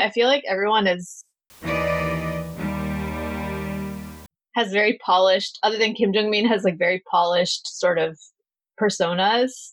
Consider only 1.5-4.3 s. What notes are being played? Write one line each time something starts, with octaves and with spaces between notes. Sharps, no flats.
D#2 E3 D5 D#5
D#2 G3